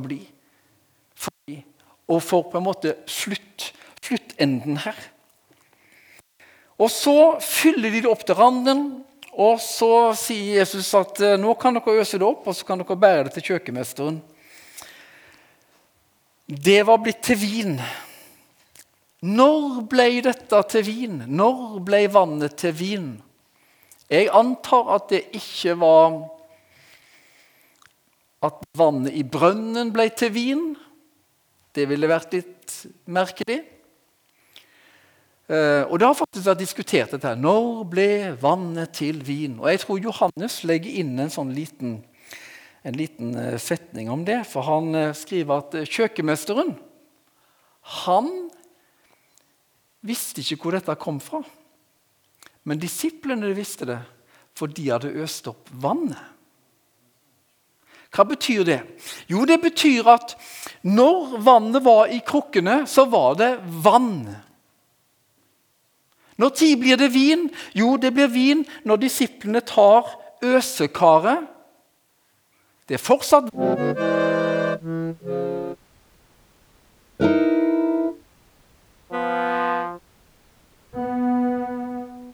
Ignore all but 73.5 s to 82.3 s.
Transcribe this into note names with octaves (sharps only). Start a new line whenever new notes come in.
B2 F3 G3 A3 C4
D3 F3 B3 C#5
E3 G#3 C5 D5
E3
C#3 F3
D#4 E4 A#4 B4
F3 B3
B3